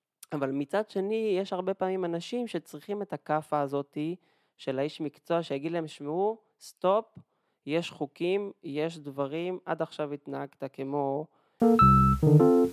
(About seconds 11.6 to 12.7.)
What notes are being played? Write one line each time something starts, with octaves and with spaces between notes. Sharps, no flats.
A#3 A4
C2 E6
D3 D#3
C4 F4 A4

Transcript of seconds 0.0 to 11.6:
אבל מצד שני, יש הרבה פעמים אנשים שצריכים את הכאפה הזאתי, של האיש מקצוע שיגיד להם, שמעו, stop, יש חוקים, יש דברים, עד עכשיו התנהגת כמו